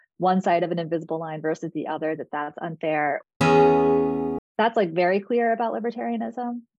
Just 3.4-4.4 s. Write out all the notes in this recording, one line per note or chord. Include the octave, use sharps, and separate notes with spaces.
E2 B3 C#4 G#4 E5 G#5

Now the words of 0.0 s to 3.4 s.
one side of an invisible line versus the other that that's unfair.